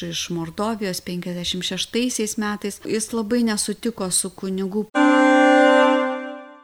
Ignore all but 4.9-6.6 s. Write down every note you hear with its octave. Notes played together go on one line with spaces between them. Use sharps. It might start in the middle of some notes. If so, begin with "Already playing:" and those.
C4 D4